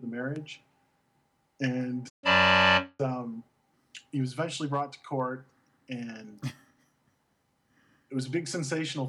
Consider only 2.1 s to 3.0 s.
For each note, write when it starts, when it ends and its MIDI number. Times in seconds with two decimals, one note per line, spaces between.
2.25 2.77 42
2.25 2.77 54
2.25 2.77 74
2.25 2.77 81
2.25 2.77 83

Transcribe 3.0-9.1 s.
um, he was eventually brought to court and it was a big sensational